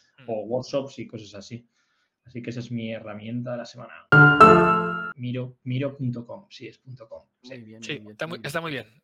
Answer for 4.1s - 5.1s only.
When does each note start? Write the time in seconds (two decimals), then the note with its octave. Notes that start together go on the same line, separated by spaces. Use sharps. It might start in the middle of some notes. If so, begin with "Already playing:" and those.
4.12 D3 F6
4.40 F3 A3 E6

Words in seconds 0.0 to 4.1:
o mm. workshops y cosas así. Así que esa es mi herramienta de la semana.